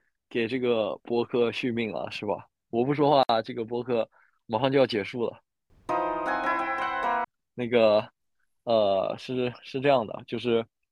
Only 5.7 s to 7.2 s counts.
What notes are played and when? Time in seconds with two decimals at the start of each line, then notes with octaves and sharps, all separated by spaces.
5.89 E3 F3 D#4 C5
6.26 C4 F#5 G#5
6.43 C4 E4
6.59 G5
6.78 C5 F#5
7.03 A#3 B4